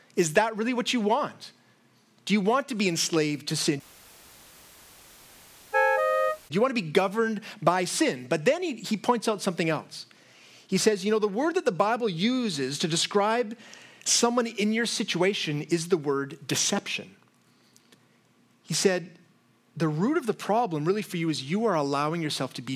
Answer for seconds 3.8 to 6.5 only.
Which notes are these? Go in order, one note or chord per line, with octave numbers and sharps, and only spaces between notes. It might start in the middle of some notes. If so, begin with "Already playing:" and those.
A4 C5 G#5
D#5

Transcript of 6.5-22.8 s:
Do you want to be governed by sin? But then he, he points out something else. He says, you know, the word that the Bible uses to describe someone in your situation is the word deception. He said, The root of the problem really for you is you are allowing yourself to be